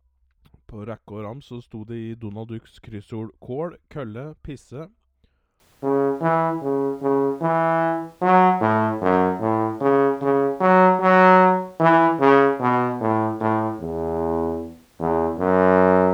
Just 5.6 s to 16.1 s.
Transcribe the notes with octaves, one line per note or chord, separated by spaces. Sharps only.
C#3
E3
C#3
C#3
E3
F#3
A2
F#2
A2
C#3
C#3
F#3
F#3
E3
C#3
B2
A2
A2
E2
E2
F#2